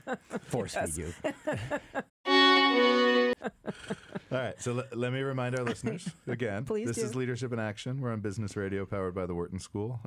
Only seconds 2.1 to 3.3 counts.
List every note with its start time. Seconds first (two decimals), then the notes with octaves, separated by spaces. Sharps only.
2.27 C#4 F#4
2.71 B3 F#4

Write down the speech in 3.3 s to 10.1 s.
All right, so let, let me remind our listeners again. Please this do. is Leadership in Action. We're on Business Radio, powered by the Wharton School.